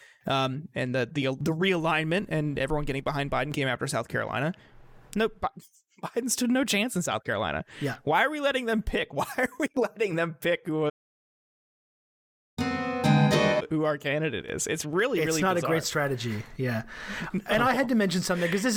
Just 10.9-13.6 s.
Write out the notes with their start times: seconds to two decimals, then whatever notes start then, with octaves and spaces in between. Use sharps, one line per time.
12.58 B3 C4
13.04 D3 G#3 B3 G5
13.31 F#4 A4 B4 C5 D5 D#5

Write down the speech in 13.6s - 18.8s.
who our candidate is? It's really, it's really not bizarre. a great strategy. Yeah, and I had to mention something because this